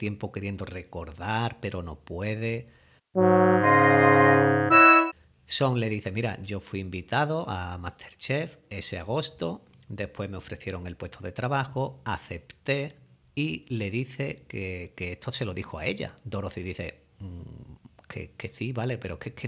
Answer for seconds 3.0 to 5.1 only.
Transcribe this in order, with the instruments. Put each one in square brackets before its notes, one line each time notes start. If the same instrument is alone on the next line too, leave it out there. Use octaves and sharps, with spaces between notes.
[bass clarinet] G#2 [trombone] F#3
[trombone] C#3 [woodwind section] D#5 F5 C6
[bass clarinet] E4 [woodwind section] C#5 D#5 F#5 [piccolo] E6